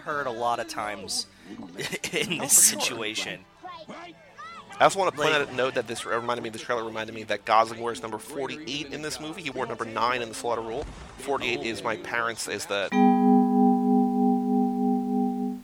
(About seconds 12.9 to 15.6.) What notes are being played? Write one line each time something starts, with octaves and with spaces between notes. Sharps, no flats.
G3 B3 G#4 G5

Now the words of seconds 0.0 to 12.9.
heard a lot of times in this situation. I also want to point out a note that this reminded me, this trailer reminded me that Gosling wears number 48 in this movie. He wore number 9 in the Slaughter Rule. 48 is my parents, is the,